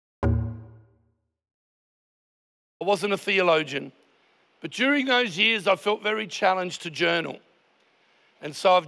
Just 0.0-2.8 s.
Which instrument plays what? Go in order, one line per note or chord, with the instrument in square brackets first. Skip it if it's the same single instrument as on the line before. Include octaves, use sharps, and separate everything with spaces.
[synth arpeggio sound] D#2 A2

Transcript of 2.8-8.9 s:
wasn't a theologian. But during those years, I felt very challenged to journal. And so I've